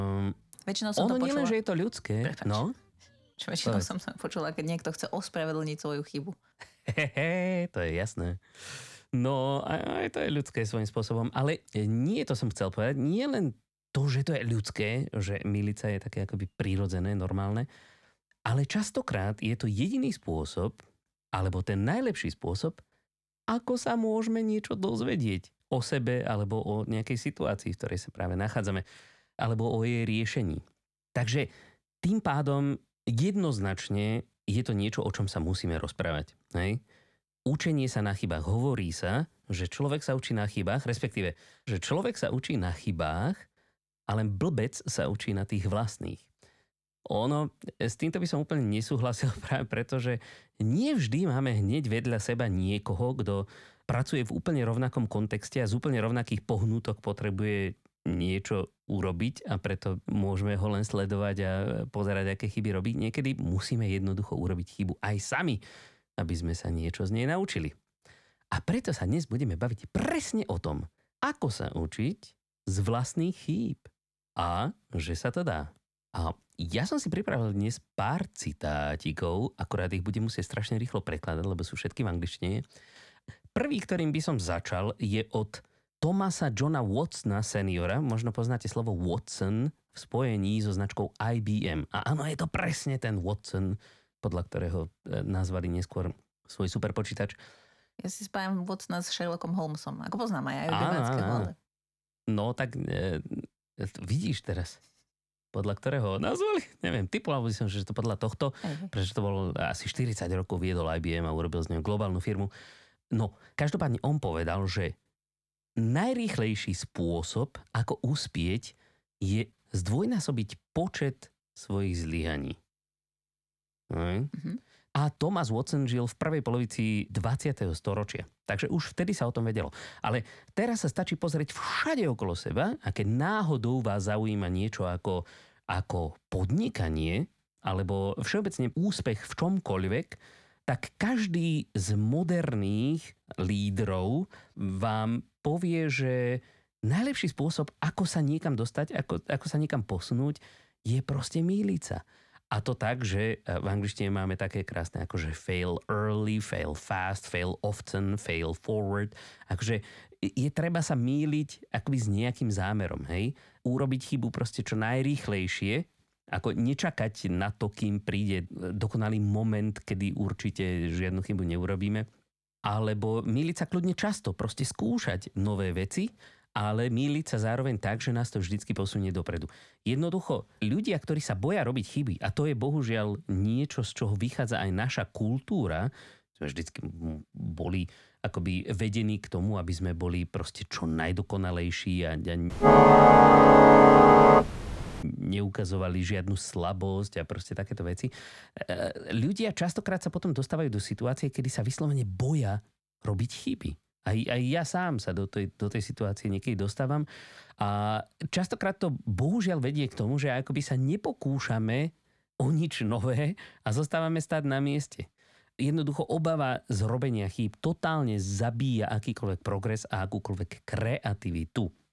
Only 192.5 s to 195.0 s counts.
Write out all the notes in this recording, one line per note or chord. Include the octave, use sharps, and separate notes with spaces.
D3 D#3 A3 B3 C#4 G#4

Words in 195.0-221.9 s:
neukazovali žiadnu slabosť a proste takéto veci. E, Ľudia častokrát sa potom dostávajú do situácie, kedy sa vyslovene boja robiť chyby. Aj, aj ja sám sa do tej, do tej situácie niekedy dostávam a častokrát to bohužiaľ vedie k tomu, že akoby sa nepokúšame o nič nové a zostávame stáť na mieste. Jednoducho obava z robenia chýb totálne zabíja akýkoľvek progres a akúkoľvek kreativitu.